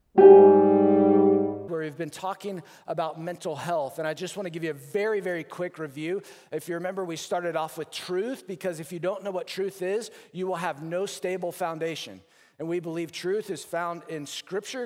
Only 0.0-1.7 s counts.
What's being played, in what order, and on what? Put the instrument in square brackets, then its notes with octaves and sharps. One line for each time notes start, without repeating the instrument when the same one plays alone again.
[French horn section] G#2 G3 [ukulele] G4 G#5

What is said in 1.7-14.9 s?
where we've been talking about mental health. And I just want to give you a very, very quick review. If you remember, we started off with truth, because if you don't know what truth is, you will have no stable foundation. And we believe truth is found in Scripture.